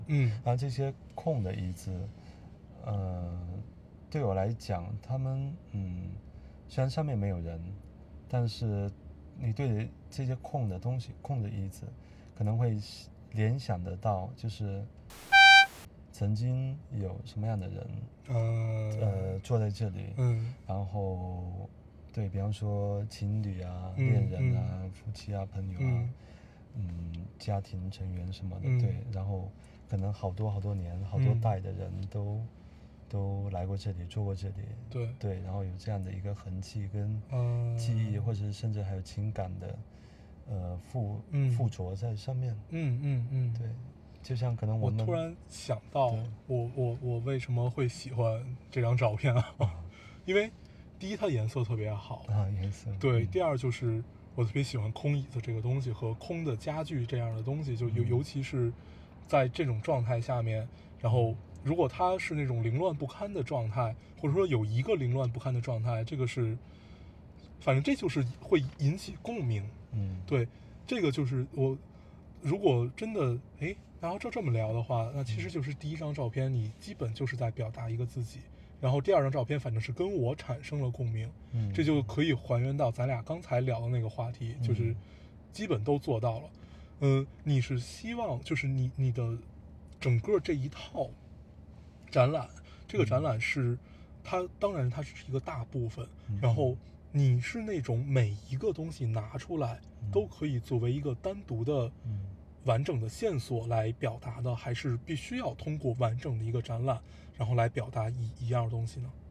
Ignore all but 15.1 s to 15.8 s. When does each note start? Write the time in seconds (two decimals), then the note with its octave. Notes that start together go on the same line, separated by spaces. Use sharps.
15.33 G5